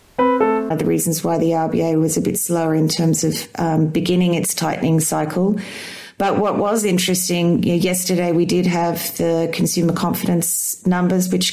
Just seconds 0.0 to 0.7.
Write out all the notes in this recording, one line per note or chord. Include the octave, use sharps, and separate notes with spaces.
C4 B4
A3 A4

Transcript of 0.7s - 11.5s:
of the reasons why the RBA was a bit slower in terms of um, beginning its tightening cycle. But what was interesting, you know, yesterday we did have the consumer confidence numbers which